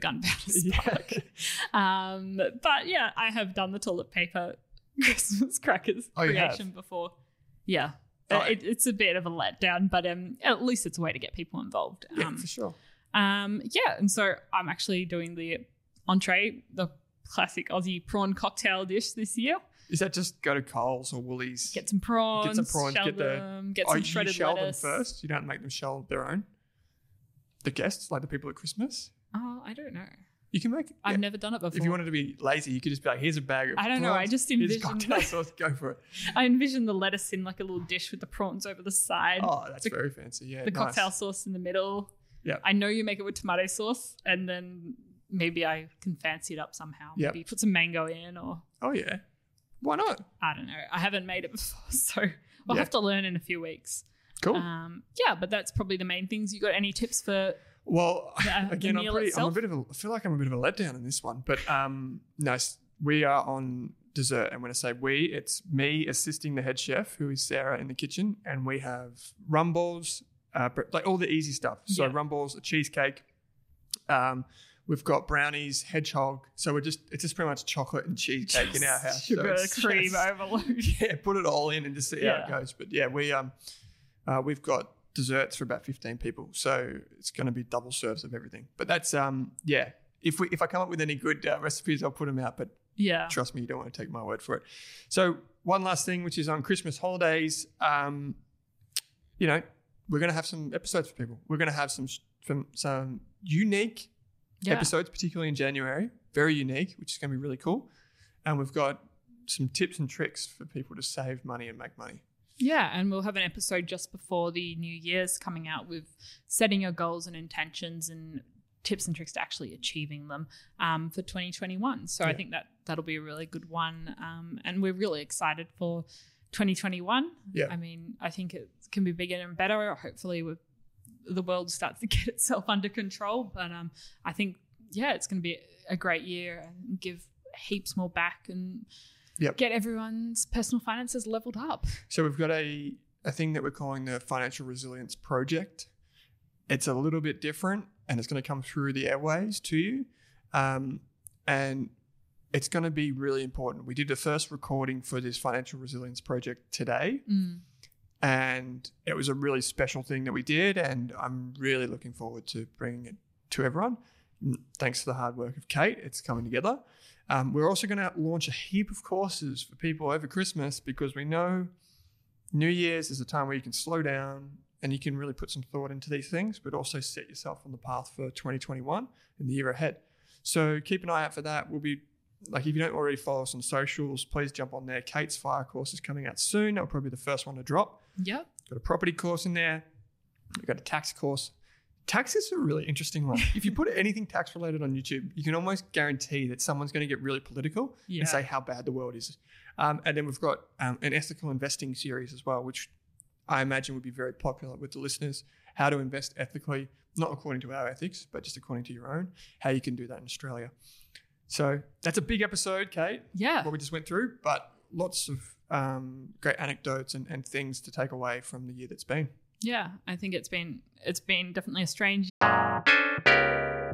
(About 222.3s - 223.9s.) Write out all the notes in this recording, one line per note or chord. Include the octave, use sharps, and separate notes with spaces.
F#2 A#2 G#3
C#4 D4 A4 C5 G#5
C#2 B3 C#4 G4 A#4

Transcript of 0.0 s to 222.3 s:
gunpowder spark. Um, but yeah, I have done the toilet paper Christmas crackers Oh, creation before. Yeah. Oh, it, it's a bit of a letdown, but um, at least it's a way to get people involved. Yeah, Um, for sure. um, yeah, and so I'm actually doing the entree, the classic Aussie prawn cocktail dish this year. Is that just go to Coles or Woolies? Get some prawns, Get some prawns. shell Get the. them, get oh, some you shredded shell lettuce. them first. You don't make them shell their own. The guests, like the people at Christmas. Oh, I don't know. You can make. I've yeah. never done it before. If you wanted to be lazy, you could just be like, "Here's a bag of." Prawns. I don't know, I just envisioned- cocktail sauce. Go for it. I envision the lettuce in like a little dish with the prawns over the side, Oh, that's the, very fancy. Yeah, the nice. cocktail sauce in the middle. Yeah, I know you make it with tomato sauce, and then maybe I can fancy it up somehow. Yep. Maybe put some mango in, or oh yeah. Why not? I don't know. I haven't made it before, so I'll Yeah. have to learn in a few weeks. Cool. Um, yeah, but that's probably the main things. You got any tips for? well, the- the again, I'm pretty. I'm a bit of a. I feel like I'm a bit of a letdown in this one, but um, no, we are on dessert, and when I say we, it's me assisting the head chef, who is Sarah, in the kitchen, and we have rum balls, uh, like all the easy stuff. So Yeah. rum balls, a cheesecake. Um, we've got brownies, hedgehog. So we're just it's just pretty much chocolate and cheesecake in our house. So Sugar it's cream just- overload. yeah, put it all in and just see how it goes. But yeah, we um uh, we've got desserts for about fifteen people, so it's going to be double serves of everything. But that's um yeah. If we if I come up with any good uh, recipes, I'll put them out. But Yeah. trust me, you don't want to take my word for it. So one last thing, which is on Christmas holidays, um, you know, we're going to have some episodes for people. We're going to have some some some unique Yeah. episodes, particularly in January. Very unique, which is going to be really cool. And we've got some tips and tricks for people to save money and make money. Yeah, and we'll have an episode just before the New Year's coming out with setting your goals and intentions and tips and tricks to actually achieving them um, for 2021. So I think that that'll be a really good one, um, and we're really excited for 2021. Yeah. I mean, I think it can be bigger and better. Hopefully, with the world starts to get itself under control. But um, I think yeah, it's going to be a great year and give heaps more back and Yep. get everyone's personal finances leveled up. So we've got a, a thing that we're calling the Financial Resilience Project. It's a little bit different and it's going to come through the airways to you. Um, and it's going to be really important. We did the first recording for this Financial Resilience Project today. And it was a really special thing that we did. And I'm really looking forward to bringing it to everyone. Thanks to the hard work of Kate, it's coming together. Um, we're also going to launch a heap of courses for people over Christmas because we know New Year's is a time where you can slow down and you can really put some thought into these things, but also set yourself on the path for 2021 and the year ahead. So keep an eye out for that. We'll be like if you don't already follow us on socials, please jump on there. Kate's fire course is coming out soon. That'll probably be the first one to drop. Yep. Got a property course in there. We've got a tax course. Tax is a really interesting one. if you put anything tax related on YouTube, you can almost guarantee that someone's going to get really political Yeah. and say how bad the world is. Um, and then we've got um, an ethical investing series as well, which I imagine would be very popular with the listeners. How to invest ethically, not according to our ethics, but just according to your own. How you can do that in Australia. So that's a big episode, Kate. Yeah. What we just went through, but lots of um, great anecdotes and, and things to take away from the year that's been. Yeah, I think it's been it's been definitely a strange